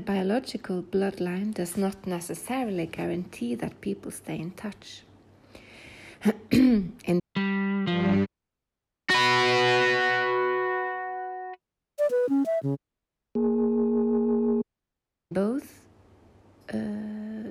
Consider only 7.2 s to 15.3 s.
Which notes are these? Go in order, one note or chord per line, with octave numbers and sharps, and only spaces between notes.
G3
G2 F3 G3
F#4 B4
D5
B4
C#4
E5
C#3
A#3 G#4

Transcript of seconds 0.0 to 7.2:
biological bloodline does not necessarily guarantee that people stay in touch. in